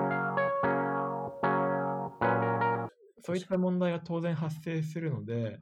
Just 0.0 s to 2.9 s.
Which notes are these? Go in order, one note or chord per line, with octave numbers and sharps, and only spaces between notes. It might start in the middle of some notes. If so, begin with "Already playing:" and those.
Already playing: C#3 F#3 A#3 C#4
F5
C#5
C#3 F#3 A#3 C#4
C#3 F#3 A#3 C#4
A#2 F#3 C#4 B4
A#4
A#4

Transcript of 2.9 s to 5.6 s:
よそういった問題が当然発生するので、